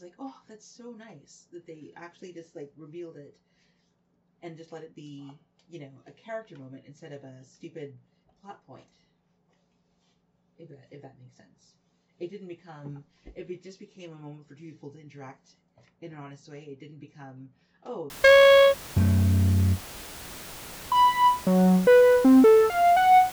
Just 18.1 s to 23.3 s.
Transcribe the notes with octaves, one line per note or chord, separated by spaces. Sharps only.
C#5
F#2 A3
B5
F#3
B4
C4
A4
F5
F#5